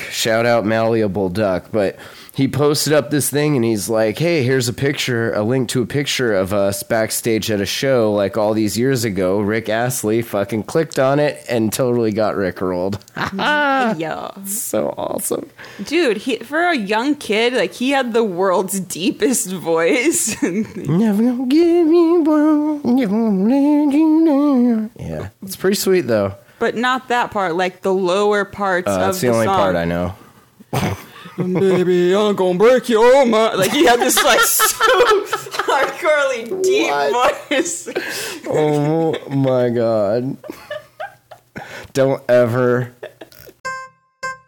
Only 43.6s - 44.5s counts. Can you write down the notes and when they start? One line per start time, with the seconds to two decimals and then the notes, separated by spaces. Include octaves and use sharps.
43.65 C5
44.23 C5